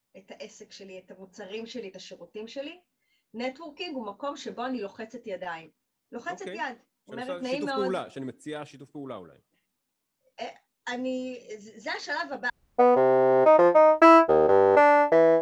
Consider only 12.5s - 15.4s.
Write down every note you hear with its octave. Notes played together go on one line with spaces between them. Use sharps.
B3
C3
D#4
F3
D#4
E4
D#2
G2
D4
E3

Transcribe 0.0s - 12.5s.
את העסק שלי, את המוצרים שלי, את השירותים שלי. networking הוא מקום שבו אני לוחצת ידיים. לוחצת okay. אוקיי. יד. אומרת נעים מאוד... פעולה, שאני מציעה שיתוף פעולה אולי. אה, אני, זה השלב הבא.